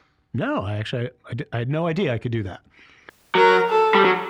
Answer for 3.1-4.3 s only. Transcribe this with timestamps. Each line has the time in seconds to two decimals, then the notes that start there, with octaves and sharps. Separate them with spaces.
3.35 F#3 A#4
3.70 A4
3.95 G3
4.05 F#3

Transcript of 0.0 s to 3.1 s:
no, I actually I, di- I had no idea I could do that.